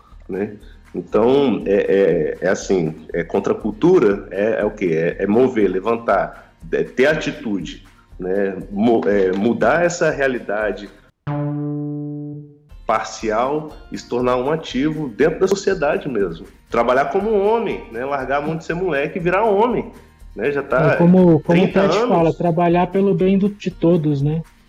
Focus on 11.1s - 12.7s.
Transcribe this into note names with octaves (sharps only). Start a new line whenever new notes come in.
D3